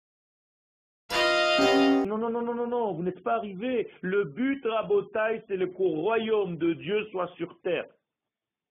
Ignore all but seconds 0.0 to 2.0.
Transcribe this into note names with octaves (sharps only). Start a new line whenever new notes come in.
F4 B4 D#5 F5
C3 B3 C#4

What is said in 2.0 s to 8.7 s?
non, non, non, non, non, non, vous n'êtes pas arrivé. Le but, Rabotai, c'est le que le royaume de Dieu soit sur terre.